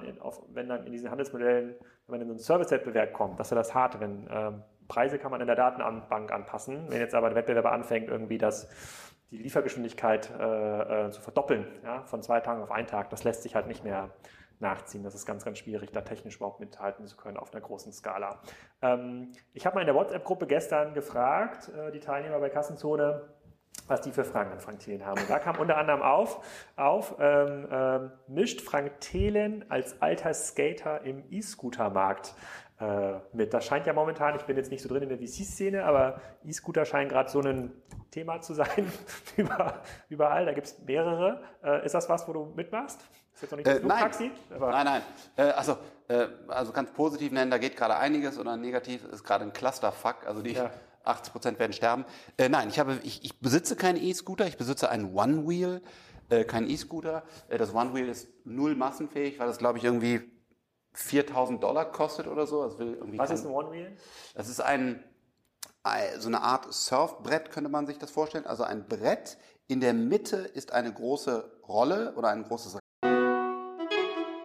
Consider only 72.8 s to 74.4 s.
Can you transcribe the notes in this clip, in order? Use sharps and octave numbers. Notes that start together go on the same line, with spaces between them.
B3 F#4
E4
G#4
F#4
E4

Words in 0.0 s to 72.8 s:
in, auf, wenn dann in diesen Handelsmodellen, wenn man in so einen Service-Wettbewerb kommt, dass er das harte, wenn ähm, Preise kann man in der Datenbank anpassen, wenn jetzt aber der Wettbewerber anfängt, irgendwie das die Liefergeschwindigkeit äh, äh, zu verdoppeln, ja, von zwei Tagen auf einen Tag, das lässt sich halt nicht mehr nachziehen. Das ist ganz, ganz schwierig, da technisch überhaupt mithalten zu können auf einer großen Skala. Ähm, ich habe mal in der WhatsApp-Gruppe gestern gefragt, äh, die Teilnehmer bei Kassenzone, was die für Fragen an Frank Thelen haben. Und da kam unter anderem auf, auf ähm, ähm, mischt Frank Thelen als alter Skater im E-Scooter-Markt äh, mit. Das scheint ja momentan, ich bin jetzt nicht so drin in der VC-Szene, aber E-Scooter scheinen gerade so ein Thema zu sein über, überall. Da gibt es mehrere. Äh, ist das was, wo du mitmachst? Ist jetzt noch nicht das Äh, nein. Flugtaxi? Nein, nein. Äh, also, äh, also ganz positiv nennen, da geht gerade einiges oder negativ ist gerade ein Clusterfuck. Also die Ja. 80 Prozent werden sterben. Äh, nein, ich habe, ich, ich besitze keinen E-Scooter, ich besitze einen One Wheel, äh, keinen E-Scooter. Äh, das One Wheel ist null massenfähig, weil das glaube ich irgendwie 4000 Dollar kostet oder so. Das will irgendwie was kein- ist ein One-Wheel? das ist ein- so eine Art Surfbrett, könnte man sich das vorstellen. Also ein Brett. In der Mitte ist eine große Rolle oder ein großes